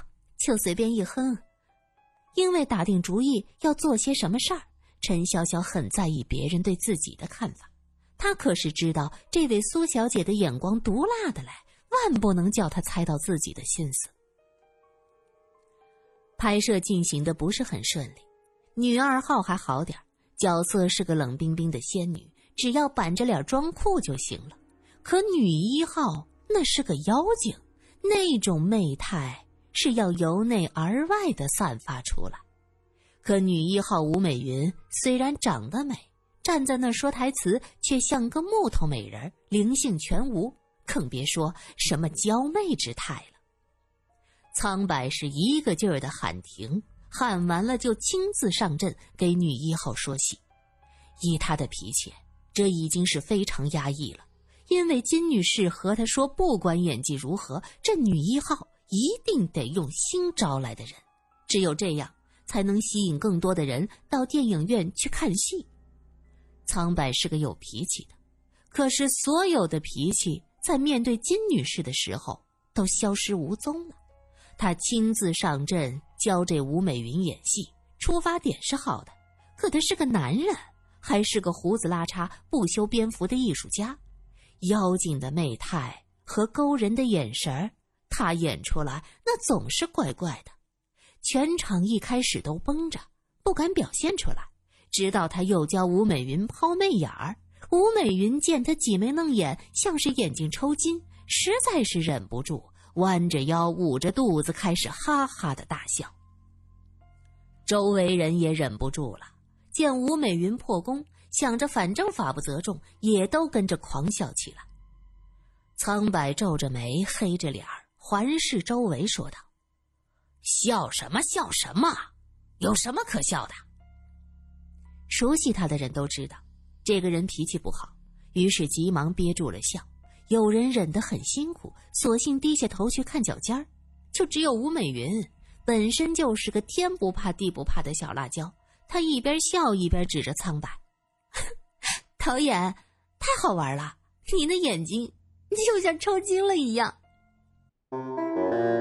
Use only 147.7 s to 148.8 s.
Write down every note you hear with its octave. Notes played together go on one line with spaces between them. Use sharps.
C3
E4
F#2
A#2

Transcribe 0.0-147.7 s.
就随便一哼。因为打定主意要做些什么事儿，陈潇潇很在意别人对自己的看法。他可是知道这位苏小姐的眼光毒辣的嘞，万不能叫她猜到自己的心思。拍摄进行的不是很顺利，女二号还好点。角色是个冷冰冰的仙女，只要板着脸装酷就行了。可女一号那是个妖精，那种媚态是要由内而外的散发出来。可女一号吴美云虽然长得美，站在那说台词却像个木头美人，灵性全无，更别说什么娇媚之态了。苍白是一个劲儿的喊停。喊完了就亲自上阵给女一号说戏，以他的脾气，这已经是非常压抑了。因为金女士和他说，不管演技如何，这女一号一定得用新招来的人，只有这样才能吸引更多的人到电影院去看戏。苍白是个有脾气的，可是所有的脾气在面对金女士的时候都消失无踪了。他亲自上阵。教这吴美云演戏，出发点是好的，可他是个男人，还是个胡子拉碴、不修边幅的艺术家。妖精的媚态和勾人的眼神他演出来那总是怪怪的。全场一开始都绷着，不敢表现出来，直到他又教吴美云抛媚眼儿。吴美云见他挤眉弄眼，像是眼睛抽筋，实在是忍不住。弯着腰，捂着肚子，开始哈哈的大笑。周围人也忍不住了，见吴美云破功，想着反正法不责众，也都跟着狂笑起来。苍白皱着眉，黑着脸环视周围，说道：“笑什么？笑什么？有什么可笑的？”熟悉他的人都知道，这个人脾气不好，于是急忙憋住了笑。有人忍得很辛苦，索性低下头去看脚尖儿，就只有吴美云，本身就是个天不怕地不怕的小辣椒。她一边笑一边指着苍白：“导演，太好玩了，你的眼睛就像抽筋了一样。